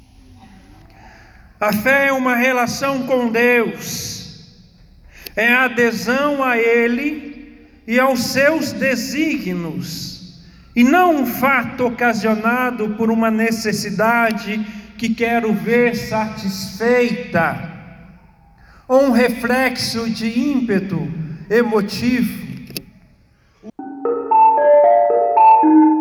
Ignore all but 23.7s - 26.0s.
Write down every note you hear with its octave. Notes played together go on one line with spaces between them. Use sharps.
C#4
A#4
A5
D5
F5
A#4
A5
D#4